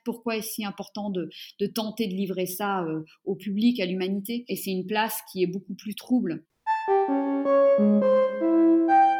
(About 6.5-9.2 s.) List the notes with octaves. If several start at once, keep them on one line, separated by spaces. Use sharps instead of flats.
A5
G4
C#4
C#5
G#3
C5
E4
G5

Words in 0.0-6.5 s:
Pourquoi est-ce si important de, de tenter de livrer ça euh, au public, à l'humanité? Et c'est une place qui est beaucoup plus trouble.